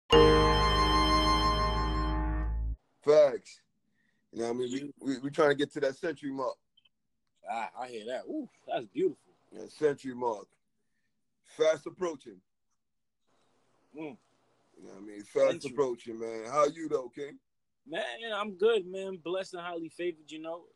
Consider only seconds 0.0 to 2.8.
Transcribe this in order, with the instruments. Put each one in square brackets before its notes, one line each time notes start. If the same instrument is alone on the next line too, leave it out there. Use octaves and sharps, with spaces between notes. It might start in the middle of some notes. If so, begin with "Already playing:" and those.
[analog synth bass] A1 [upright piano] D#2 G#2 G#3 [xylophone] A#4 [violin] C6